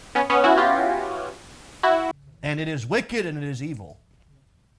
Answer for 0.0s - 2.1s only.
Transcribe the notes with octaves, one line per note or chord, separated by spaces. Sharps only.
B3 C#4
B3 C#4
E4 F#4
F4 G4
E4 F#4